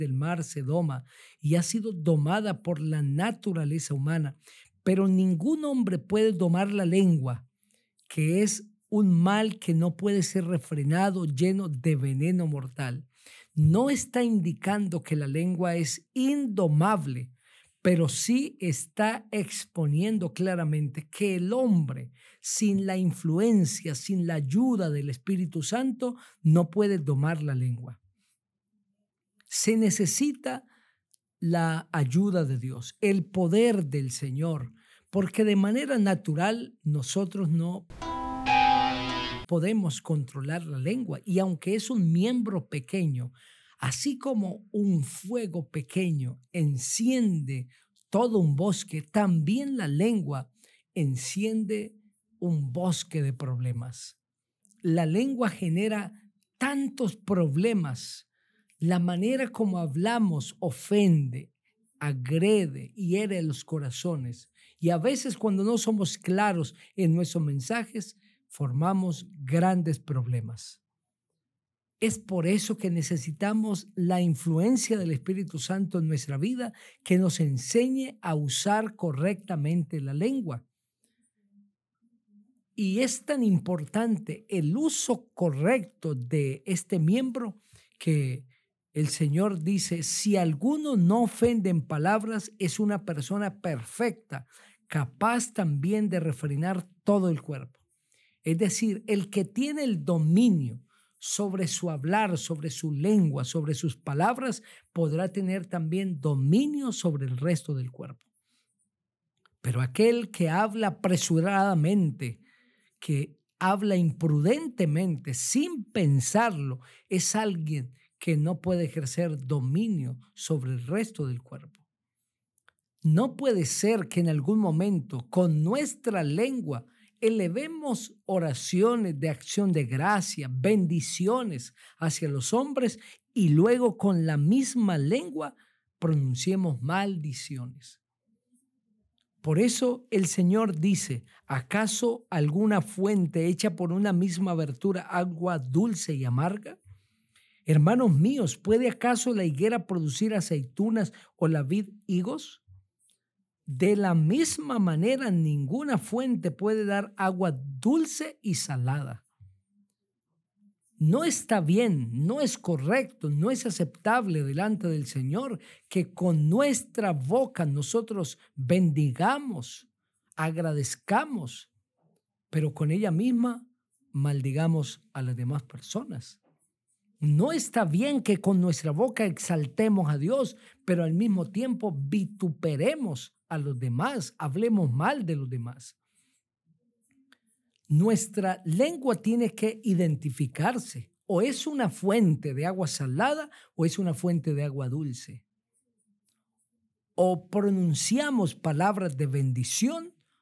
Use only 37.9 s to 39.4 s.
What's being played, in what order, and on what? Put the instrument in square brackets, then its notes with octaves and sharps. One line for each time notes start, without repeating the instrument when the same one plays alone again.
[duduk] C4 [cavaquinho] E4
[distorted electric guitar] B2 [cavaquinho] G5 G#5
[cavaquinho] E4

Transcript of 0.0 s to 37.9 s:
del mar se doma y ha sido domada por la naturaleza humana. Pero ningún hombre puede domar la lengua, que es un mal que no puede ser refrenado, lleno de veneno mortal. No está indicando que la lengua es indomable, pero sí está exponiendo claramente que el hombre, sin la influencia, sin la ayuda del Espíritu Santo, no puede domar la lengua. Se necesita la ayuda de Dios, el poder del Señor, porque de manera natural nosotros no